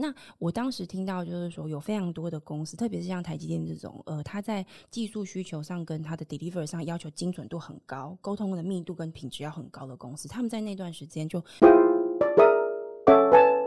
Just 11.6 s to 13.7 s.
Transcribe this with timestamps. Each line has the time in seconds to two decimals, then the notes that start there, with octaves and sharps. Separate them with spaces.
11.62 E4 F4 G#4 C5 G5 D#6
12.21 D5
12.37 G#4 A#4 D5 E5 D#6
13.07 C#4 A4 C#5 E5 F#5 D6
13.32 B4 G#5 A5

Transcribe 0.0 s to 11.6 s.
那我当时听到就是说，有非常多的公司，特别是像台积电这种，呃，它在技术需求上跟它的 deliver 上要求精准度很高，沟通的密度跟品质要很高的公司，他们在那段时间就